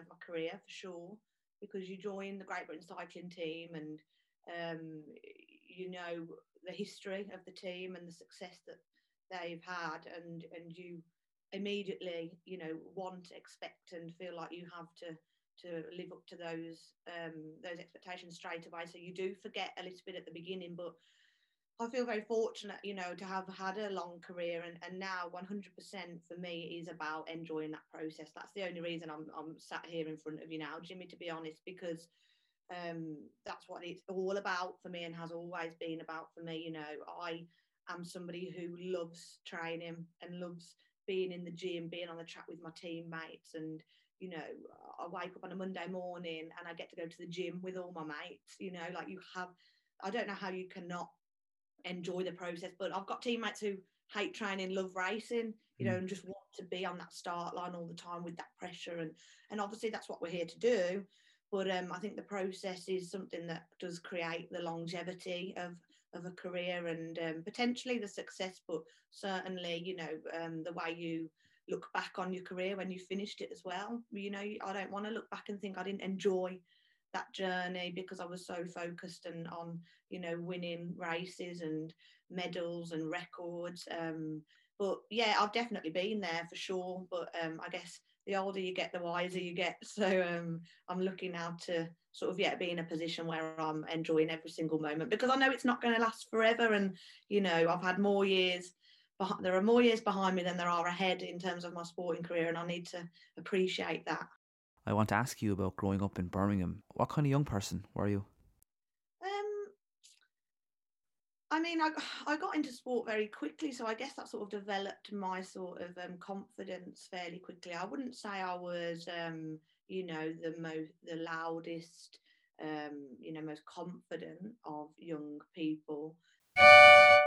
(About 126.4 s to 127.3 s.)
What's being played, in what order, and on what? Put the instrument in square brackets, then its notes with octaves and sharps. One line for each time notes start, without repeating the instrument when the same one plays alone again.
[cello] D5 F#5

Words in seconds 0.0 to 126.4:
of my career for sure because you join the Great Britain cycling team and um you know the history of the team and the success that they've had and and you immediately you know want expect and feel like you have to to live up to those um those expectations straight away so you do forget a little bit at the beginning but I feel very fortunate, you know, to have had a long career and, and now 100% for me is about enjoying that process. That's the only reason I'm, I'm sat here in front of you now, Jimmy, to be honest, because um, that's what it's all about for me and has always been about for me. You know, I am somebody who loves training and loves being in the gym, being on the track with my teammates and you know, I wake up on a Monday morning and I get to go to the gym with all my mates, you know, like you have, I don't know how you cannot enjoy the process. But I've got teammates who hate training, love racing, you know, Mm. and just want to be on that start line all the time with that pressure. And and obviously that's what we're here to do. But um, I think the process is something that does create the longevity of of a career and um, potentially the success, but certainly, you know, um, the way you look back on your career when you finished it as well. You know, I don't want to look back and think I didn't enjoy that journey because I was so focused and on you know winning races and medals and records. Um, but yeah, I've definitely been there for sure. But um, I guess the older you get, the wiser you get. So um, I'm looking now to sort of yeah be in a position where I'm enjoying every single moment because I know it's not going to last forever. And you know I've had more years. There are more years behind me than there are ahead in terms of my sporting career, and I need to appreciate that. I want to ask you about growing up in Birmingham. What kind of young person were you? Um, I mean, I, I got into sport very quickly, so I guess that sort of developed my sort of um, confidence fairly quickly. I wouldn't say I was, um, you know, the most, the loudest, um, you know, most confident of young people,